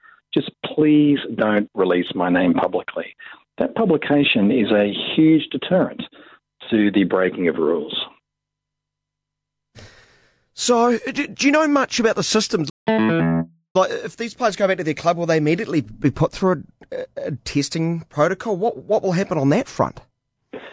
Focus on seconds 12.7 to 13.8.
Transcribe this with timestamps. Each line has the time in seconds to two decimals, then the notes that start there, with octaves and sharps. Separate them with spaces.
12.88 A3
12.99 A2
13.09 E3
13.20 E2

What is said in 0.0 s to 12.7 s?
just please don't release my name publicly. That publication is a huge deterrent to the breaking of rules. So, do, do, you know much about the systems?